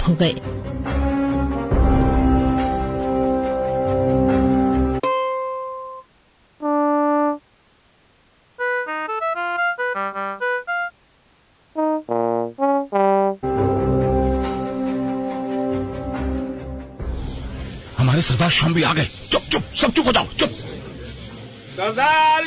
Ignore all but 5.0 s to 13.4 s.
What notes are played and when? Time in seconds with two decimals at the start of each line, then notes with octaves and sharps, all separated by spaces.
5.03 C5
6.63 D4
8.60 B4
8.87 D#4
9.08 A4
9.21 E5
9.36 F4
9.57 F5
9.78 B4
9.95 G3
10.14 G3
10.41 B4
10.68 F5
11.76 D#4
12.08 A#2
12.59 C#4
12.93 G3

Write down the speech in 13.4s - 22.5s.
हमारे सरदार शाम भी आ गए। चुप चुप सब चुप हो जाओ चुप। सरदार